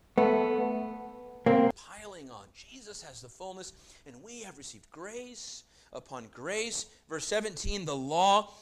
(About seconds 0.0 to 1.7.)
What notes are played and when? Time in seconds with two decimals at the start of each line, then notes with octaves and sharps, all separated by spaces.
0.18 A3 B3
1.46 A#3 C4